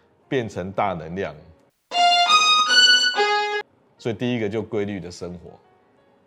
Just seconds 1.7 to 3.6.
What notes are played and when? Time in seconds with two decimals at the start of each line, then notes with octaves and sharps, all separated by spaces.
1.94 F5
2.26 D#6
2.68 F#6
3.15 G#4